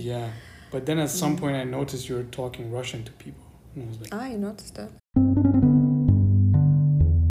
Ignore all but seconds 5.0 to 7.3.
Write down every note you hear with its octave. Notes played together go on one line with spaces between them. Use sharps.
G2 C4
D4
C#4
C4
D3 B3
G2
D3
E2